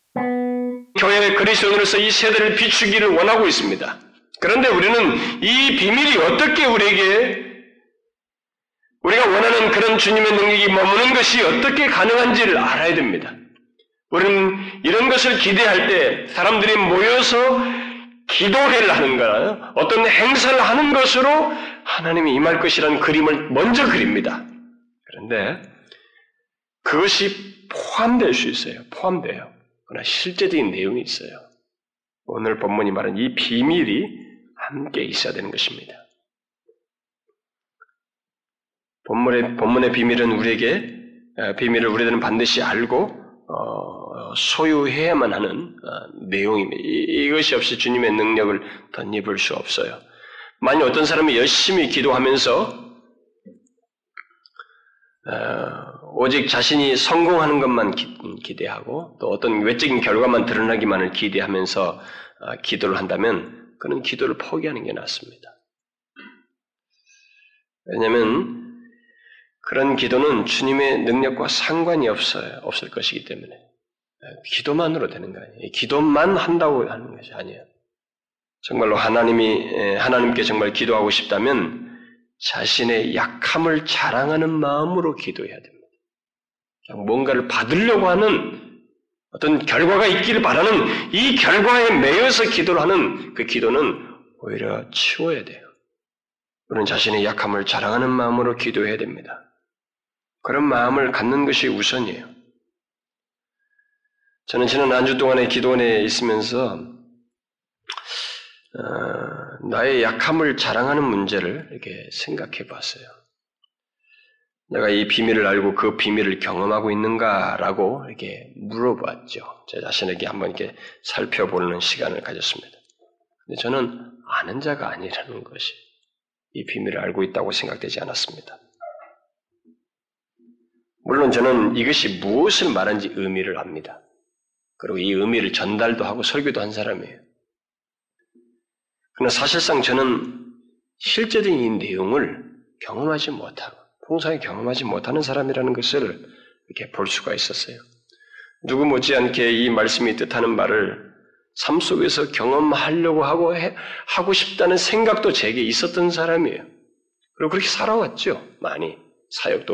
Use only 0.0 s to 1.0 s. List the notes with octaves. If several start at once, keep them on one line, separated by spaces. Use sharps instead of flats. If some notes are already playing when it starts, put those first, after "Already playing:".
B3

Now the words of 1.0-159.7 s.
교회 그리스도인으로서 이 세대를 비추기를 원하고 있습니다. 그런데 우리는 이 비밀이 어떻게 우리에게 우리가 원하는 그런 주님의 능력이 머무는 것이 어떻게 가능한지를 알아야 됩니다. 우리는 이런 것을 기대할 때 사람들이 모여서 기도회를 하는 거나 어떤 행사를 하는 것으로 하나님이 임할 것이라는 그림을 먼저 그립니다. 그런데 그것이 포함될 수 있어요. 포함돼요. 그러나 실제적인 내용이 있어요. 오늘 본문이 말한 이 비밀이 함께 있어야 되는 것입니다. 본문의, 본문의 비밀은 우리에게, 비밀을 우리들은 반드시 알고, 어, 소유해야만 하는 어, 내용입니다. 이것이 없이 주님의 능력을 덧입을 수 없어요. 만약 어떤 사람이 열심히 기도하면서 어, 오직 자신이 성공하는 것만 기, 대하고또 어떤 외적인 결과만 드러나기만을 기대하면서 기도를 한다면 그는 기도를 포기하는 게 낫습니다. 왜냐하면 그런 기도는 주님의 능력과 상관이 없어요. 없을 것이기 때문에. 기도만으로 되는 거 아니에요. 기도만 한다고 하는 것이 아니에요. 정말로 하나님이, 하나님께 정말 기도하고 싶다면 자신의 약함을 자랑하는 마음으로 기도해야 됩니다. 뭔가를 받으려고 하는 어떤 결과가 있기를 바라는 이 결과에 매여서 기도를 하는 그 기도는 오히려 치워야 돼요. 우리는 자신의 약함을 자랑하는 마음으로 기도해야 됩니다. 그런 마음을 갖는 것이 우선이에요. 저는 지난 한주 동안에 기도원에 있으면서 어, 나의 약함을 자랑하는 문제를 이렇게 생각해 봤어요. 내가 이 비밀을 알고 그 비밀을 경험하고 있는가라고 이렇게 물어봤죠. 제 자신에게 한번 이렇게 살펴보는 시간을 가졌습니다. 근데 저는 아는 자가 아니라는 것이 이 비밀을 알고 있다고 생각되지 않았습니다. 물론 저는 이것이 무엇을 말하는지 의미를 압니다. 그리고 이 의미를 전달도 하고 설교도 한 사람이에요. 그러나 사실상 저는 실제적인 이 내용을 경험하지 못하고, 통상에 경험하지 못하는 사람이라는 것을 이렇게 볼 수가 있었어요. 누구 못지않게 이 말씀이 뜻하는 말을 삶 속에서 경험하려고 하고 해, 하고 싶다는 생각도 제게 있었던 사람이에요. 그리고 그렇게 살아왔죠, 많이. 사역도